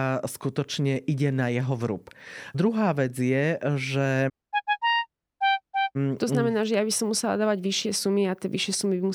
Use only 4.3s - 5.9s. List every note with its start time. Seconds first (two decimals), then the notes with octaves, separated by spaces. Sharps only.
4.53 G#5
4.67 G#5
4.82 A#5
5.41 G5
5.74 G5